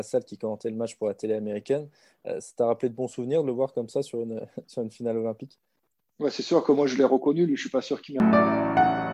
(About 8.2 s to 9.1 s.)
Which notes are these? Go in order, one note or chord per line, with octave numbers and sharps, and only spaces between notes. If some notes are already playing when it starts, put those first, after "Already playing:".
Already playing: A1 A2 F#3 A3
D5
F#5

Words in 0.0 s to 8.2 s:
salle qui commentait le match pour la télé américaine. Euh, ça t'a rappelé de bons souvenirs de le voir comme ça sur une, sur une finale olympique? Ouais, c'est sûr que moi je l'ai reconnu, lui je suis pas sûr qu'il m'ait